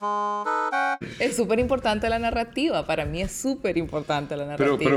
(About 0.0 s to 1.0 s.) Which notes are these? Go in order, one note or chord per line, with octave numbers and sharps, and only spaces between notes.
G#3
D#4 A4 B4
C#4 F#5 G5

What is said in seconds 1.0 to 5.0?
es súper importante la narrativa. Para mí es súper importante la pero, narrativa.